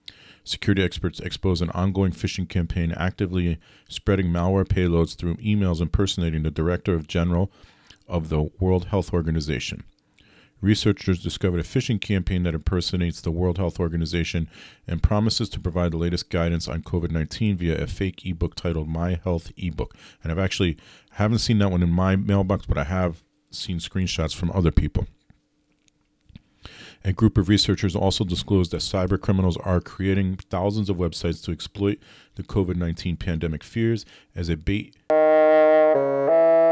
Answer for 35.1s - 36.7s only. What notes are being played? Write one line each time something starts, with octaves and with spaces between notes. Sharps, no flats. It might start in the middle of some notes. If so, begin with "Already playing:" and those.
Already playing: D#3
C#3
E3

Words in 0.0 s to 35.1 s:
Security experts expose an ongoing phishing campaign actively spreading malware payloads through emails impersonating the Director of General of the World Health Organization. Researchers discovered a phishing campaign that impersonates the World Health Organization and promises to provide the latest guidance on COVID 19 via a fake ebook titled My Health Ebook. And I've actually haven't seen that one in my mailbox, but I have seen screenshots from other people. A group of researchers also disclosed that cyber criminals are creating thousands of websites to exploit the COVID 19 pandemic fears as a bait